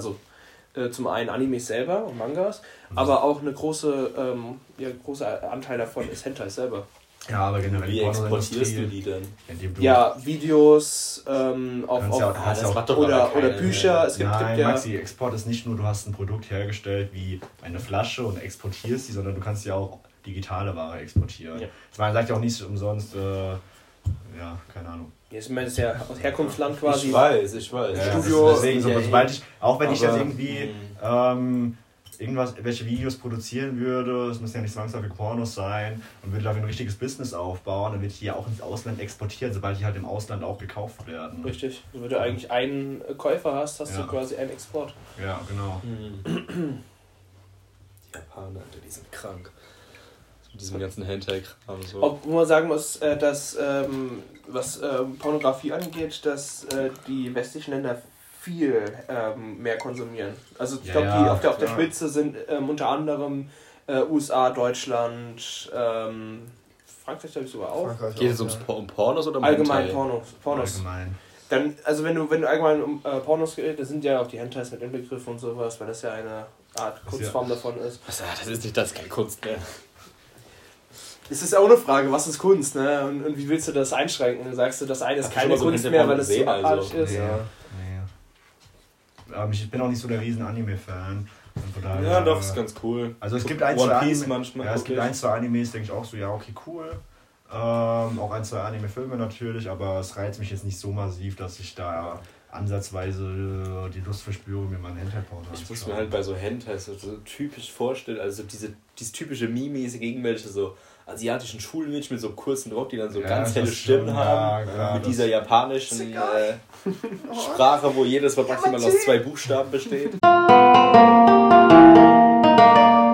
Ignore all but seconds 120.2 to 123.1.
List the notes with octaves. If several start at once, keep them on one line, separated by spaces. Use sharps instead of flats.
F4
B3
C4
A#3
G4
F4
E3
A#3
D#4
A#3
D5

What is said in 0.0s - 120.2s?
Also äh, zum einen Animes selber und Mangas, aber auch eine große, ähm, ja, großer Anteil davon ist Hentai selber. Ja, aber generell Wie exportierst du die denn? indem du Ja, Videos ähm, auf, auf ja auch- Ah, das oder, oder keine- Bücher. Es gibt, Nein, gibt ja. Maxi, Export ist nicht nur, du hast ein Produkt hergestellt wie eine Flasche und exportierst die, sondern du kannst ja auch digitale Ware exportieren. Ja. Das war, sagt ja auch nicht umsonst, äh, ja, keine Ahnung. Jetzt ist es ja aus Herkunftsland quasi. Ich weiß, ich weiß. Ja, Studio- das deswegen so, Ja, sobald ich, auch wenn ich jetzt irgendwie hm. ähm, irgendwas, welche Videos produzieren würde, es müssen ja nicht zwangsläufig Pornos sein und würde dafür ein richtiges Business aufbauen, dann würde ich die ja auch ins Ausland exportieren, sobald die halt im Ausland auch gekauft werden. Richtig. Wenn du eigentlich einen Käufer hast, hast Ja. du quasi einen Export. Ja, genau. Hm. Die Japaner, Alter, die sind krank. Mit diesem ganzen Hentai-Kram so. Obwohl man sagen muss, äh, dass ähm, was ähm, Pornografie angeht, dass äh, die westlichen Länder viel ähm, mehr konsumieren. Also ich Ja, glaube, ja, die auf der, auf der. Spitze sind ähm, unter anderem äh, USA, Deutschland, ähm, Frankreich glaube ich sogar auch. Frankreich Geht auch, es ums ja. Por- um Pornos oder um Allgemein Hentai? Pornos. Pornos. Allgemein. Dann, also wenn du, wenn du allgemein um äh, Pornos geht, da sind ja auch die Hentais mit inbegriffen und sowas, weil das ja eine Art ja- Kunstform davon ist. Ah, Das ist nicht das, ist keine Kunst mehr. Es ist auch eine Frage, was ist Kunst, ne? Und, und wie willst du das einschränken? Sagst du, das eine ist keine so Kunst mehr, weil es zu gesehen, also? ist? Nee, Aber ich bin auch nicht so der riesen Anime-Fan. Daher, Ja, doch, ist ganz cool. Also es gibt ein, One zwei Piece Anime, manchmal. ja, es gibt ein, zwei Animes, denke ich auch so, ja, okay, cool. Ähm, auch ein, zwei Anime-Filme natürlich, aber es reizt mich jetzt nicht so massiv, dass ich da ansatzweise äh, die Lust verspüre, mir mal einen Hentai-Porno Ich muss mir halt bei so Hentais so, so typisch vorstellen, also diese, dieses typische Mimis gegen welche so asiatischen Schulmädchen mit so kurzen Rock, die dann so Ja, ganz helle Stimmen schon- haben. ja, mit dieser japanischen äh, Sprache, wo jedes Wort maximal aus zwei Buchstaben besteht.